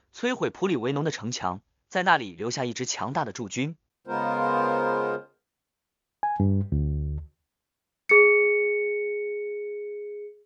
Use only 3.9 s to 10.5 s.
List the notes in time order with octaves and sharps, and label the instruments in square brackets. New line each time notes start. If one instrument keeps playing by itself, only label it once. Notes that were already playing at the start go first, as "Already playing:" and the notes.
[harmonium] C#3 G#3 B3 F4 A#4 C5
[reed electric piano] G#5
G2
D2
[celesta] G#4 C#7